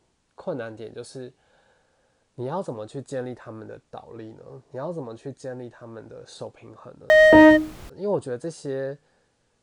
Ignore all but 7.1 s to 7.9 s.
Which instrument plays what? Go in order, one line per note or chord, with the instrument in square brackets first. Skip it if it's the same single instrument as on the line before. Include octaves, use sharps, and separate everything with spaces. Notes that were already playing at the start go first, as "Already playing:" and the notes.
Already playing: [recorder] D#5
[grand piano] D#4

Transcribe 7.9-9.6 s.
因为我觉得这些